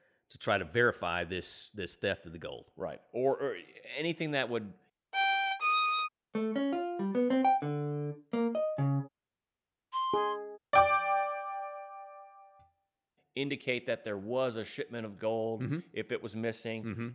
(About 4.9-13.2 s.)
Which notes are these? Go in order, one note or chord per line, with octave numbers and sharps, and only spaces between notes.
G5
D#6
A3
C#4
F4
G3
B3
C4
G5
D3
A#3
D#5
C#3
C6
G#4
D5 G5 D6